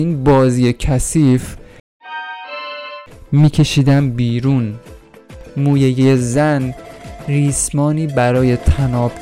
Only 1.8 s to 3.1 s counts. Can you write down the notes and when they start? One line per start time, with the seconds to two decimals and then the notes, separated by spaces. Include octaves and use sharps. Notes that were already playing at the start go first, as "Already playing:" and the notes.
2.04 F#5 A#5 D#6 G6
2.46 D5 C6 E6 F#6